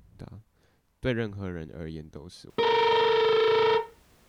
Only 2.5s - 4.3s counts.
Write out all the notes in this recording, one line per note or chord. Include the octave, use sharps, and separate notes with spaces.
A4 A#4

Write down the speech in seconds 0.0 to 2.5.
的，对任何人而言都是。